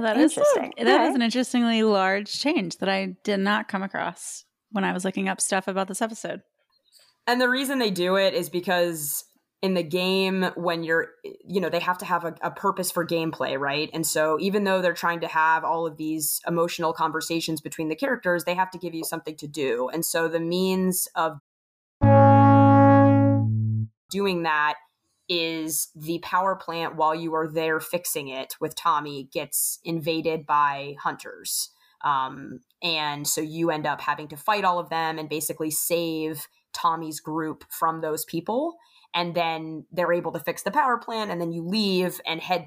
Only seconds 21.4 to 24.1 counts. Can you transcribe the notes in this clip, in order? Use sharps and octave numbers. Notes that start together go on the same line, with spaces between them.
A2 C#4